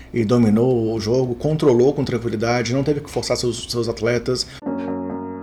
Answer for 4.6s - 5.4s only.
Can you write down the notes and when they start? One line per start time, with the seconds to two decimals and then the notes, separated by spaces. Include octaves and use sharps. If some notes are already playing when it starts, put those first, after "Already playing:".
4.62 D4
4.66 F#2 A#3 C#4
4.88 F#2
5.10 F#2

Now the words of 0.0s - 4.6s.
e dominou o jogo, controlou com tranquilidade, não teve que forçar seus, seus atletas,